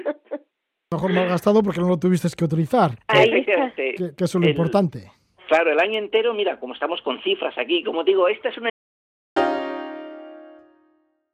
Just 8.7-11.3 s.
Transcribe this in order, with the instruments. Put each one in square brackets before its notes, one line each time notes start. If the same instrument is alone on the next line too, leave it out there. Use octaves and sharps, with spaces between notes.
[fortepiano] C#4 D#4 F4 G4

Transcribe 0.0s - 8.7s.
mejor mal gastado porque no lo tuviste que utilizar. Que, que, eso es lo importante. Claro, el año entero, mira, como estamos con cifras aquí, como digo, esta es una